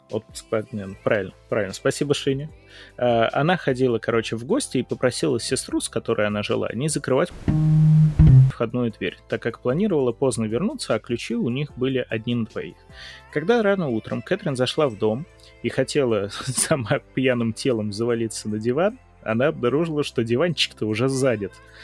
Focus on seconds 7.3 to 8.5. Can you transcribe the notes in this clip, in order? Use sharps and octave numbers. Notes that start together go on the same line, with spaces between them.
D#3
D#3
C3